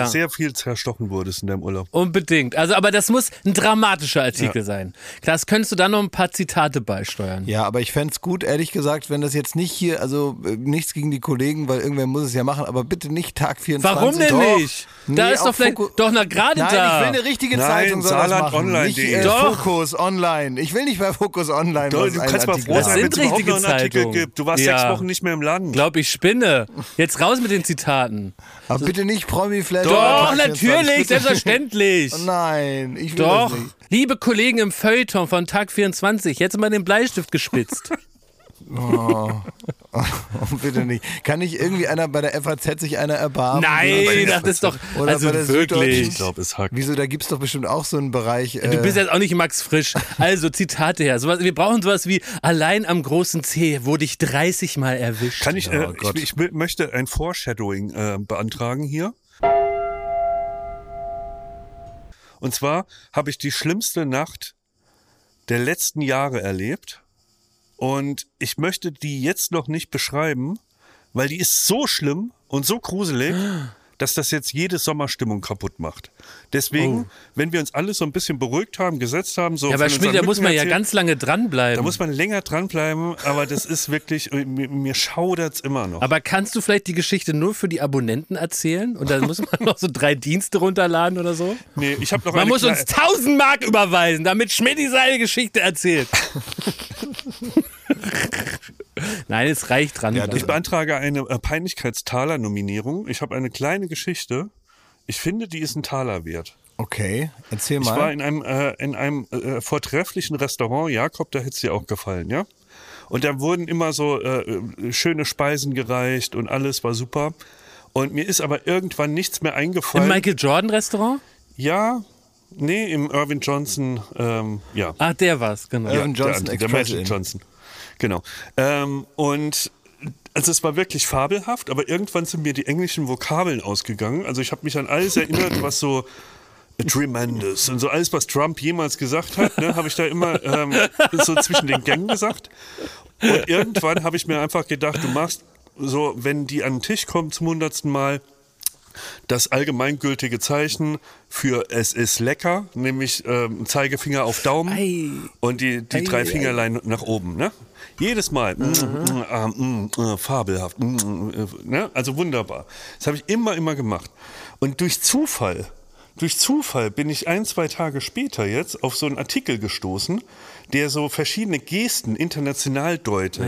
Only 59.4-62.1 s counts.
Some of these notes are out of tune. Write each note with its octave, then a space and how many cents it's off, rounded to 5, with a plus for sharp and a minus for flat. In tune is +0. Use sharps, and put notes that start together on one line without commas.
G4 +40 F5 -40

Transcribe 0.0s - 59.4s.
sehr viel zerstochen wurdest in deinem Urlaub. Unbedingt. Also, aber das muss ein dramatischer Artikel sein. Klaas, könntest du da noch ein paar Zitate beisteuern? Ja, aber ich fänd's gut, ehrlich gesagt, wenn das jetzt nicht hier, also äh, nichts gegen die Kollegen, weil irgendwer muss es ja machen, aber bitte nicht Tag 24. Warum denn Doch. nicht? Da Nee, ist doch vielleicht, Fokus- doch, na, gerade Nein, da. ich will eine richtige Nein, Zeitung soll das machen. Online.de. Nicht äh, Doch. Fokus Online. Ich will nicht bei Fokus Online Du, was du kannst mal Artikel froh Das sein, wenn es überhaupt noch einen Artikel gibt. Du warst Ja. sechs Wochen nicht mehr im Laden. Glaub ich spinne. Jetzt raus mit den Zitaten. Aber bitte nicht Promi-Flash. Doch, oder Tag 24. natürlich, selbstverständlich. Oh Nein, ich will Doch. das nicht. Liebe Kollegen im Feuilleton von Tag 24, jetzt mal den Bleistift gespitzt. Oh, bitte nicht. Kann nicht irgendwie einer bei der FAZ sich einer erbarmen? Nein, das ist doch, Oder also bei der wirklich. Ich glaube, es hackt. Wieso, da gibt's doch bestimmt auch so einen Bereich. Äh, Du bist jetzt auch nicht Max Frisch. Also Zitate her. Sowas, wir brauchen sowas wie allein am großen C wurde ich 30 Mal erwischt. Kann ich, äh, Oh ich, ich möchte ein Foreshadowing äh, beantragen hier.